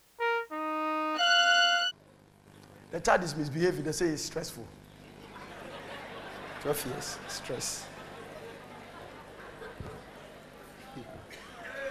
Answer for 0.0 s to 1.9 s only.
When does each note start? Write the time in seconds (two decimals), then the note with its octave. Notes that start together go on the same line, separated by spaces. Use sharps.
0.20 A#4
0.52 D#4
1.19 F5 F#6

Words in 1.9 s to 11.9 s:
The child is misbehaving. They say it's stressful. 12 years, stress.